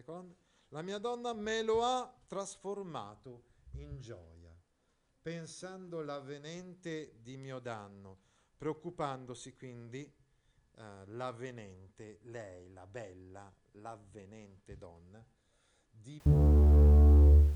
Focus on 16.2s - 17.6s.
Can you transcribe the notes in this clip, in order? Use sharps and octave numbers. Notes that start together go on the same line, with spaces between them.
D2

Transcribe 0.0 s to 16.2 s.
Colonne. La mia donna me lo ha trasformato in gioia, pensando l'avvenente di mio danno, preoccupandosi quindi eh, l'avvenente, lei, la bella, l'avvenente donna, di